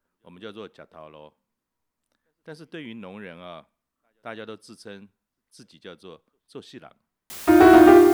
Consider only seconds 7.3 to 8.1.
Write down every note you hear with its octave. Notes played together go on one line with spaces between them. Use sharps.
D#4 F4
E4 F#4
D#4 F4
F4 G4